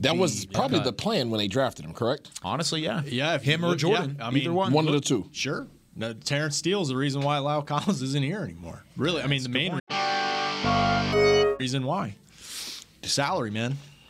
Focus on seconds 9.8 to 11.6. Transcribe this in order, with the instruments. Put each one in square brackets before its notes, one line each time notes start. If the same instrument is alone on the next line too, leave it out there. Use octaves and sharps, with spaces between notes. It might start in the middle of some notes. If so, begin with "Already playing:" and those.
[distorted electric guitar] D3 G3 [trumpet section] F#4 D5 G5
[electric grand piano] G1 C#6 [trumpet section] C4 F5
[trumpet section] A#3 C#5 D#5 [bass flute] G#4 [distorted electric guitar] F#5